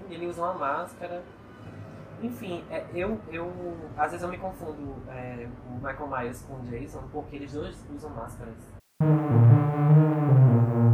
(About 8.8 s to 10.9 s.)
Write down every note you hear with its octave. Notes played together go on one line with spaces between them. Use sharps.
D#3
D3
A#2
D3
D3
D#3
D3
C3
A#2
A#2